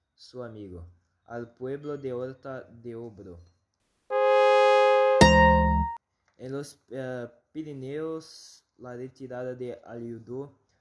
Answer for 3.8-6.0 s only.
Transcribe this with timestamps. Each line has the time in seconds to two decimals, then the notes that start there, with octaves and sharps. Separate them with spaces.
4.12 G#4 C5
5.21 D2 E3 G#3 A#5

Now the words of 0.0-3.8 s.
su amigo, al pueblo de Horta de Obro.